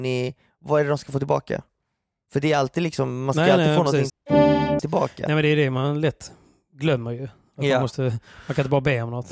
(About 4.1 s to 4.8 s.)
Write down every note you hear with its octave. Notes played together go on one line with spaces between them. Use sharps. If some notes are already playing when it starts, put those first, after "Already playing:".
D#2 D3 A3 C4 D4 G4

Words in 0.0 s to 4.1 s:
Ni, vad är det de ska få tillbaka? För det är alltid liksom, man ska Nej, alltid nej, få någonting precis.